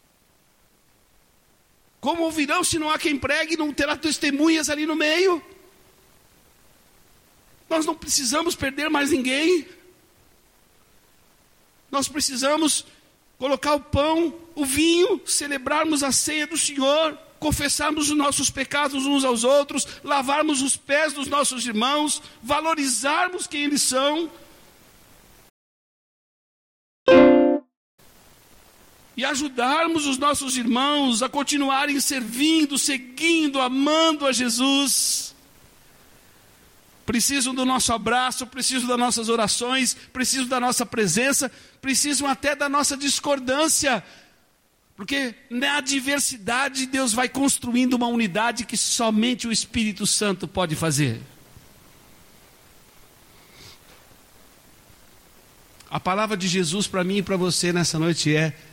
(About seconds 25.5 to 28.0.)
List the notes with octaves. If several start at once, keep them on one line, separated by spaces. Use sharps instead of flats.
C4 D4 F4 C5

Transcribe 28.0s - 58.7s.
e ajudarmos os nossos irmãos a continuarem servindo, seguindo, amando a Jesus. Precisam do nosso abraço, precisam das nossas orações, precisam da nossa presença, precisam até da nossa discordância, porque na diversidade Deus vai construindo uma unidade que somente o Espírito Santo pode fazer. A palavra de Jesus para mim e para você nessa noite é: